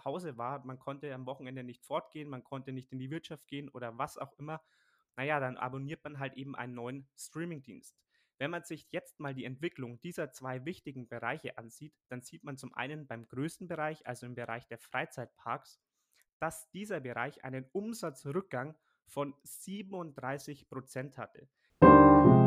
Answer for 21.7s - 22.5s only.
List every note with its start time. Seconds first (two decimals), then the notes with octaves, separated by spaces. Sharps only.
21.82 D#2 D3 G3 C5
22.24 C3 F3 G#3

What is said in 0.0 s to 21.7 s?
Hause war. Man konnte am Wochenende nicht fortgehen, man konnte nicht in die Wirtschaft gehen oder was auch immer. Naja, dann abonniert man halt eben einen neuen Streamingdienst. Wenn man sich jetzt mal die Entwicklung dieser zwei wichtigen Bereiche ansieht, dann sieht man zum einen beim größten Bereich, also im Bereich der Freizeitparks, dass dieser Bereich einen Umsatzrückgang von 37 Prozent hatte.